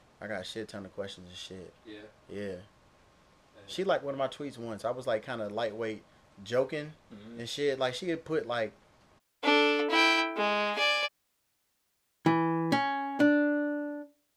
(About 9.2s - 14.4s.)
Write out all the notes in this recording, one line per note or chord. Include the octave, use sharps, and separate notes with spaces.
D4 A4
E4 G5
G#3
D5 G#5
E3
C#4
D4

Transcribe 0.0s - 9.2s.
I got a shit ton of questions and shit. Yeah. Yeah. She liked one of my tweets once. I was like kind of lightweight joking Mhm. and shit. Like she had put like,